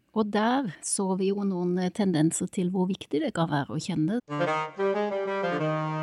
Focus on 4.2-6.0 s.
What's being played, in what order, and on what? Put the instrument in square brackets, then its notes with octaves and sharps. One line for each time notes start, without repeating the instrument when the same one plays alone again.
[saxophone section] D3
F3
D#3
G3
G#3
G3
G3
F3
D3
D#3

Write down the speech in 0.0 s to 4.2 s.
Og der så vi jo noen tendenser til hvor viktig det kan være å kjenne